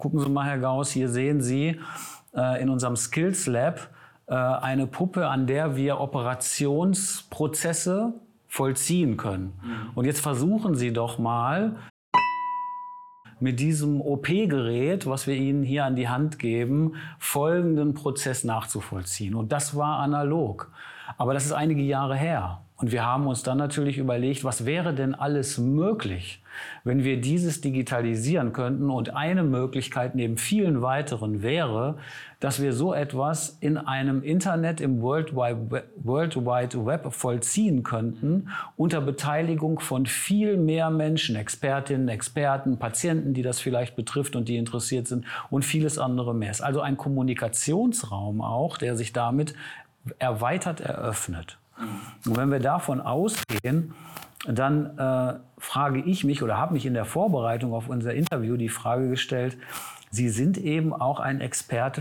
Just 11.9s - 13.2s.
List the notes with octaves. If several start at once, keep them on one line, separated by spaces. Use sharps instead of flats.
B5 E7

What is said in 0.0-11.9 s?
gucken Sie mal, Herr Gauss, hier sehen Sie äh, in unserem Skills Lab äh, eine Puppe, an der wir Operationsprozesse vollziehen können. Mhm. Und jetzt versuchen Sie doch mal